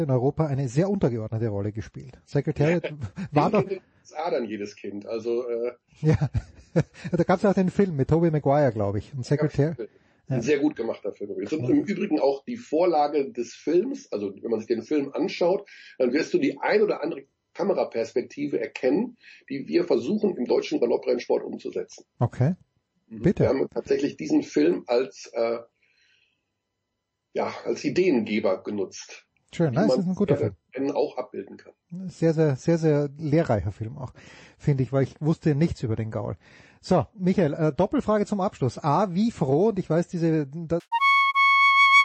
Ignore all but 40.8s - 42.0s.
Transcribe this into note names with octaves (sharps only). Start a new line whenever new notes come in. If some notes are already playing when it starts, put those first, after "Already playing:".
A#5
C#6
C#6